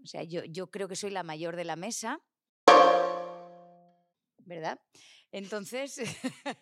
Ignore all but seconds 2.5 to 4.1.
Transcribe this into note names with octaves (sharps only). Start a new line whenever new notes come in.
F3 C#5 D5